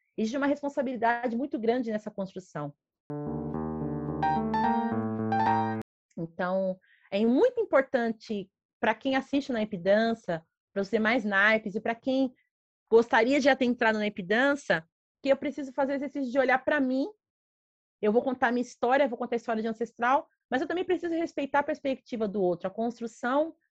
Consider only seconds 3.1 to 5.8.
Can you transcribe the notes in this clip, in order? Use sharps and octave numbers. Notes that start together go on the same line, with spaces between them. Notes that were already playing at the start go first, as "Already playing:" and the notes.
Already playing: D3
D#2
D#2
D3
D#2
G5 A#5
A3
A5
A#3 G5 A#5
A2
A2
G5
A5
A2 G5 A#5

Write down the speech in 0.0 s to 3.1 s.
existe uma responsabilidade muito grande nessa construção.